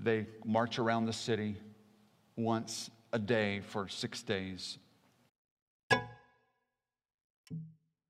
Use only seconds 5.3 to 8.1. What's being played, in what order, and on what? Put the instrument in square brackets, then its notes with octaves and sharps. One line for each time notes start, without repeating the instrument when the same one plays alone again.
[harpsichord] B4 F#5 G#5